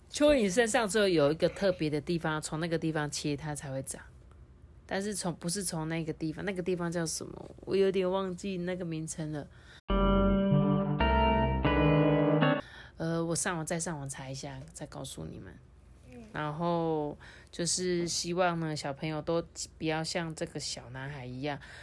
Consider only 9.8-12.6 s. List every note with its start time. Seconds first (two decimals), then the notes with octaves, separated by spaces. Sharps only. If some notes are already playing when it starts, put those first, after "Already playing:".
9.90 F#1 G3
10.51 D3
11.00 C2 A3 A#4
11.65 D3 D#3 G#3 B4
12.42 C4 D4 C#5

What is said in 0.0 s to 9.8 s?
蚯蚓身上只有有一个特别的地方，从那个地方切它才会长。但是从不是从那个地方，那个地方叫什么？我有点忘记那个名称了。